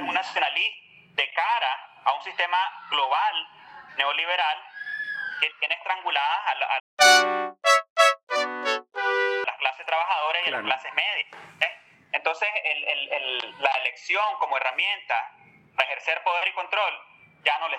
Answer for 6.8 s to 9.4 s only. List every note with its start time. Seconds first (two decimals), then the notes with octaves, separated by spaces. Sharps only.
7.00 G3 D4 F#4 D5 F#5
7.65 C#5 E5
7.98 C#5 E5
8.30 B3 D4 F#4 B4 D5
8.63 A4 C#5
8.96 G4 B4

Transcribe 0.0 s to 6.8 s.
un nacionalista de cara a un sistema global neoliberal que tiene estranguladas a,